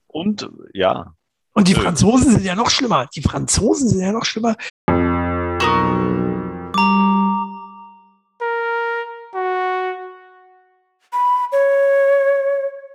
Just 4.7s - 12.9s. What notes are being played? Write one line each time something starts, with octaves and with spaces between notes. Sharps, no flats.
F2
B1 F#4 A#4 D#6
G3 A#5 D6
A#4
F#4
B5
C#5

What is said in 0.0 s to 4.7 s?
Und ja, Und die. Franzosen sind ja noch schlimmer. Die Franzosen sind ja noch schlimmer.